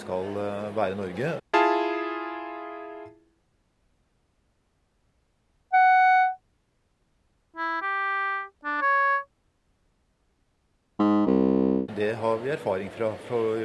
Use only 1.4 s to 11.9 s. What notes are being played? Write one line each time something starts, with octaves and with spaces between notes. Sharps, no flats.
E4 F4 G#4 F5 A5
F#5
E4
G4
D4
C#5
G#2
C2